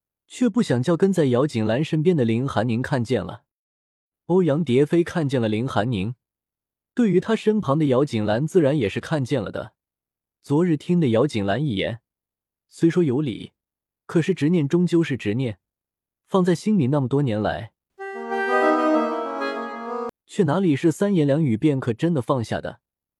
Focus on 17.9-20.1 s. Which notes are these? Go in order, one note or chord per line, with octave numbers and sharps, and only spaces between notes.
G4
A#3
G4 G5
B3 D#5
D#4 E5
D#4 D#5
A#3 E5
E4
C#4
G#4 G#5
A#3
A#3
B3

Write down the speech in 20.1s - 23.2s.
却哪里是三言两语便可真的放下的。